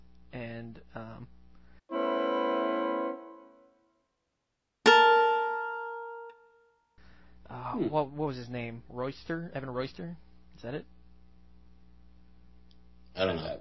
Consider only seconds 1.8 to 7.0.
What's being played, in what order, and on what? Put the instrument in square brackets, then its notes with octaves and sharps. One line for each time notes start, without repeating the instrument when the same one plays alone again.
[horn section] A3 B3 C#4 E4 B4 C5
[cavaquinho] A#4 A5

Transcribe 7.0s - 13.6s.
uh, Hmm. what, what was his name? Royster, Evan Royster. Is that it? I don't know.